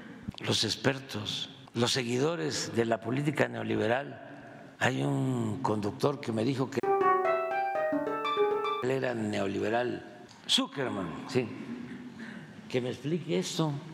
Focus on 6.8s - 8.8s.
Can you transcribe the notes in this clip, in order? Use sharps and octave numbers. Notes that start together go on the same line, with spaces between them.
G4
F#4
E5
G5
D#5
D4
A4
D6
G#4
A4
D6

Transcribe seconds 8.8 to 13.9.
él era neoliberal, Zuckerman, sí, que me explique esto,